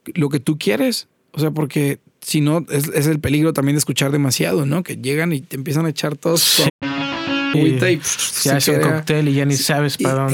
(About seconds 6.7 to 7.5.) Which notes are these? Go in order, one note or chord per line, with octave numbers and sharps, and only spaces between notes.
C#3
C#4
E4
C#4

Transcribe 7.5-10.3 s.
agüita y Se hace un cóctel y ya ni sabes para y- dónde.